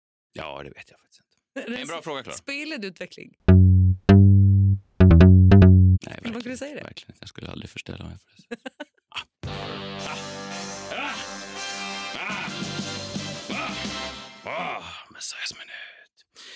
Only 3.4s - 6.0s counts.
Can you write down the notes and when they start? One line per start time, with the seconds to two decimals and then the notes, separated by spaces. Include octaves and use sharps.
3.48 F#2
4.09 G2
5.00 F#2
5.11 E2
5.21 F#2
5.52 G2
5.62 F#2